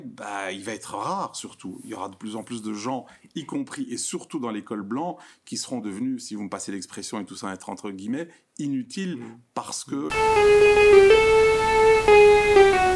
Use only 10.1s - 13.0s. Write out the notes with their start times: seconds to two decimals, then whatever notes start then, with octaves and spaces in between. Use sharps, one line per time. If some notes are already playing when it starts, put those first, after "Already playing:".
10.11 A4
10.36 G#4
10.61 G#4
10.76 G#4
10.93 G4
11.10 A4
12.08 G#4
12.56 G4
12.73 F#4